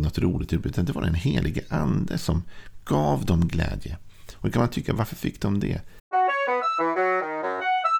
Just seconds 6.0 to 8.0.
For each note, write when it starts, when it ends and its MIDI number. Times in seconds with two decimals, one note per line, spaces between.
6.12 6.25 66
6.28 6.42 73
6.47 6.59 59
6.62 6.78 88
6.78 6.90 52
6.96 7.19 54
7.21 7.41 51
7.42 7.56 42
7.60 7.83 78
7.84 7.97 88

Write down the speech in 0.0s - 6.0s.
något roligt utan det var den helige ande som gav dem glädje. Och kan man tycka, varför fick de det?